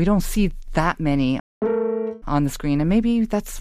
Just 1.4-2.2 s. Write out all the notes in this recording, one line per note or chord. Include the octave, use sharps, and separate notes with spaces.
A3 A#4